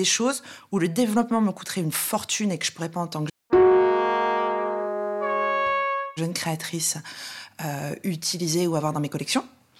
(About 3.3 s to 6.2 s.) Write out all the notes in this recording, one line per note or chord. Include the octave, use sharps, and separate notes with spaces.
G#3 A#3 F#4
C#5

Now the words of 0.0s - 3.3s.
choses où le développement me coûterait une fortune et que je pourrais pas en tant que